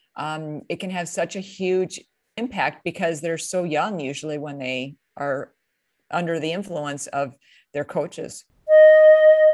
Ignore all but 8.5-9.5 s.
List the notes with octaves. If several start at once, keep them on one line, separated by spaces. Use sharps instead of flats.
D#5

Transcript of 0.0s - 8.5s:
um, it can have such a huge impact because they're so young usually when they are under the influence of their coaches.